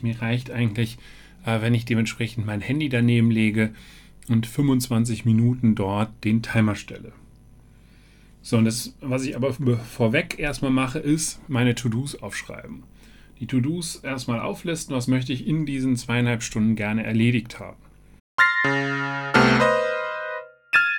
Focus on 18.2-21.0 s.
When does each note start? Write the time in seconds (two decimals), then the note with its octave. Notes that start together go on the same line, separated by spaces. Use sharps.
18.38 C6 F6 A6 A#6 C7
18.64 C#3
19.34 C2 C3 A3 B3 A4 F6
19.60 B4 C5 D#5
20.73 F6 G#6 A6 D#7 E7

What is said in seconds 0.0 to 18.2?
Mir reicht eigentlich, äh, wenn ich dementsprechend mein Handy daneben lege und 25 Minuten dort den Timer stelle. So, und das, was ich aber vorweg erstmal mache, ist meine To-Dos aufschreiben. Die To-Dos erstmal auflisten, was möchte ich in diesen zweieinhalb Stunden gerne erledigt haben